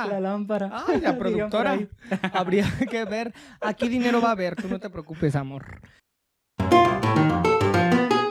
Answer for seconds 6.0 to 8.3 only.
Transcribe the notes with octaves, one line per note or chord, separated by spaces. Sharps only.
F#2
F4
C2
A2
D#3
F2
A4
G2
F3
B3
G#4